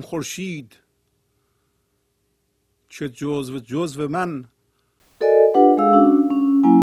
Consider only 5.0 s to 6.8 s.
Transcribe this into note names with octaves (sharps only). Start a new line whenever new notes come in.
F#4 A4 A#4 D5 D#5 G#5
D4 F4 G4 B4 F#5
G#3 G#4 F5 E6
C#4 D4 F#4
C#4
F#3 A#3 C#4 E4 G#5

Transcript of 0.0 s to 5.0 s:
خورشید چه جزو جزو من